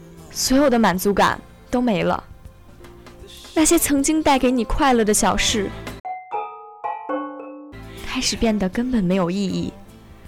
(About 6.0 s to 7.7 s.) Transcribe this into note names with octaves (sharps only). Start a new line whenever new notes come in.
F#5
A4 A#4 G#5 A#5 D#6
A#4 F5 G#5 A5 C6
D4 A#4 C5 C#5 G5 C#6
A#4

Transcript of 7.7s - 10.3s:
开始变得根本没有意义，